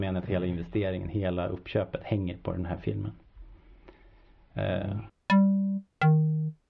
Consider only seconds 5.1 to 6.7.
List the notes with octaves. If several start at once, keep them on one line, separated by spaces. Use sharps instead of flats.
G3
D#3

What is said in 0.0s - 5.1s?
menar att hela investeringen, hela uppköpet hänger på den här filmen. Eh,